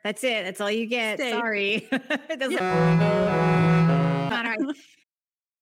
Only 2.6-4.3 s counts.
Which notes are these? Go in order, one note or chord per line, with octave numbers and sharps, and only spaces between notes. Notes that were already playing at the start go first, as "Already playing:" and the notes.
Already playing: F#3
E3
F#3 G#3
E3 F#3
E3
C#3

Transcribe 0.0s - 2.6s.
That's it. That's all you get. Stay. Sorry. it doesn't yeah.